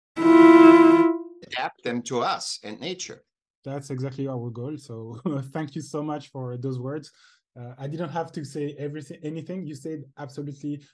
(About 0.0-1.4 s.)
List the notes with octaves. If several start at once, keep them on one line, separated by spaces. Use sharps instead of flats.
E4 F4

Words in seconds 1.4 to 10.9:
adapt them to us and nature. That's exactly our goal. So thank you so much for those words. Uh, I didn't have to say everything, anything. You said absolutely.